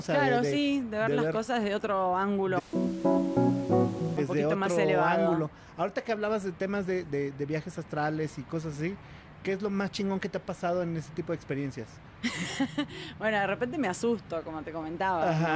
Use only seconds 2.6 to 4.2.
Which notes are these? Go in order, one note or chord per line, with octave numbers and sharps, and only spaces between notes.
F#3 B3 E4
F#3 C#4 E4
B2 F#3 C#4
A2 F#3 B3 F#4
E3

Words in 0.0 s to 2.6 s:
O sea, claro, de- de- sí, de ver de las ver cosas desde otro ángulo,